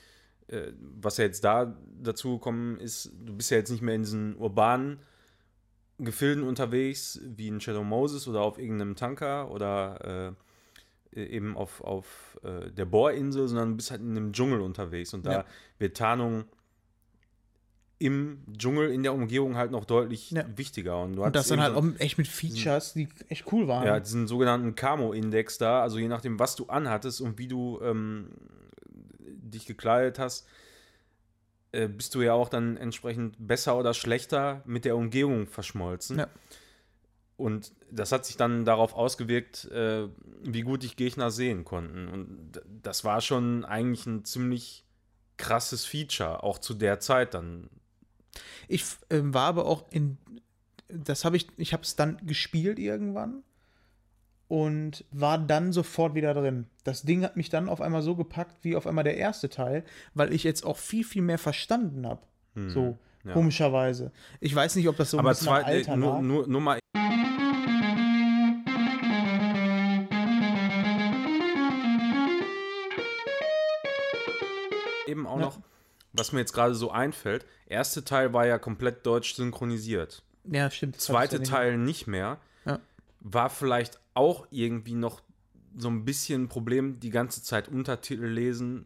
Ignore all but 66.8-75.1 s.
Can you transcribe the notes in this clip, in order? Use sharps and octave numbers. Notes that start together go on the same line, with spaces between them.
G#3
A#3
C4
C#4
C4
A#3
G#3
A#3
C4
A#3
C4
A#3
G#3
G3
G#3
G3
G#3
A#3
G#3
G3
G3
G#3
G#3
C4
D#4
F4
C#4
C4
A#3
A#3
C#4
F4
G4
A#4
C#5
D#5
C#5
C#5
A#4
A#4
G4
G#4
A#4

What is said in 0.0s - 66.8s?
äh, was ja jetzt da dazu gekommen ist, du bist ja jetzt nicht mehr in diesen urbanen Gefilden unterwegs, wie in Shadow Moses oder auf irgendeinem Tanker oder äh, eben auf, auf äh, der Bohrinsel, sondern du bist halt in einem Dschungel unterwegs und da ja. wird Tarnung im Dschungel, in der Umgebung halt noch deutlich ja. wichtiger. Und, und das dann halt auch echt mit Features, die echt cool waren. Ja, diesen sogenannten Camo-Index da, also je nachdem, was du anhattest und wie du ähm, dich gekleidet hast, äh, bist du ja auch dann entsprechend besser oder schlechter mit der Umgebung verschmolzen. Ja. Und das hat sich dann darauf ausgewirkt, äh, wie gut dich Gegner sehen konnten. Und das war schon eigentlich ein ziemlich krasses Feature, auch zu der Zeit dann. Ich äh, war aber auch in, das habe ich, ich habe es dann gespielt irgendwann und war dann sofort wieder drin. Das Ding hat mich dann auf einmal so gepackt wie auf einmal der erste Teil, weil ich jetzt auch viel, viel mehr verstanden habe. so, ja. komischerweise. Ich weiß nicht, ob das so ein Aber bisschen zwei, Alter nur, nur, nur mal